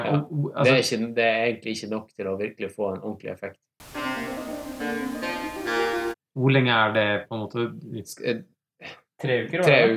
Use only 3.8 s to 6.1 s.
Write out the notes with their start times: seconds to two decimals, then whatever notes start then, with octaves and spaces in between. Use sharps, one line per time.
3.95 C3 D4
4.05 C4
4.16 A#3
4.27 C4
4.37 D#4
4.47 D#4
4.52 D4
4.65 C4
4.80 D3 A#3
5.01 C4
5.15 D#4
5.22 F3 D4
5.43 D#4
5.56 G4
5.64 A#2 F4
5.78 G4
5.93 F4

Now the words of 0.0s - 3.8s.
ja. Og, altså, det, altså, er ikke, det er egentlig ikke nok til å virkelig få en ordentlig effekt.